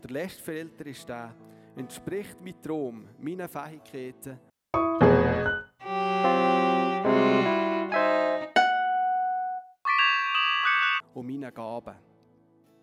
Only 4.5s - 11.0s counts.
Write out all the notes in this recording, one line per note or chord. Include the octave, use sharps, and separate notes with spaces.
E4 C#6 D#6
F1 B2 G#4
F#6
F#3 G4
C4 F4
C3 G3 G#3 F4 F#4
E4
D#4 C5 E5 G#5
F#5
C#6 D6 A6 B6 D7
C#6 G6 G#6 E7 F7
D#6 E7 F#7
D6 D#6 F#6 G6 C#7
F#6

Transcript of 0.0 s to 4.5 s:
der letzte Filter ist der, entspricht mein Traum meinen Fähigkeiten